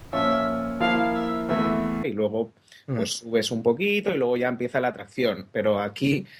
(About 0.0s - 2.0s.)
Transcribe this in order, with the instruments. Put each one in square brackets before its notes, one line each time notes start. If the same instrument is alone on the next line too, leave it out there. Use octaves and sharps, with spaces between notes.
[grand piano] A#2 F3 C#4 F4 C#5 [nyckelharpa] E5
[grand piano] F3 A#3 E4 [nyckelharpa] F5
[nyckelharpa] E5
[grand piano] E2 E3 A3 [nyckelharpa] E5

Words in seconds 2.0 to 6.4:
Y luego pues subes un poquito y luego ya empieza la atracción. Pero aquí